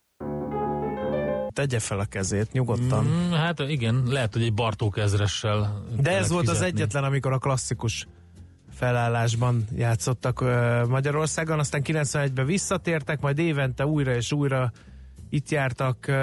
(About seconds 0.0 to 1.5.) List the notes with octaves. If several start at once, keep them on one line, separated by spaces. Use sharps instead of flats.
D2
D2
G#4
D2
G#3 A4
C5
D2
D5
G#3 C5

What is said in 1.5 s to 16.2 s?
Tegye fel a kezét, nyugodtan. Mm, hát igen, lehet, hogy egy Bartók ezressel De ez volt az fizetni. egyetlen, amikor a klasszikus felállásban játszottak Magyarországon, aztán 91-ben visszatértek, majd évente újra és újra itt jártak,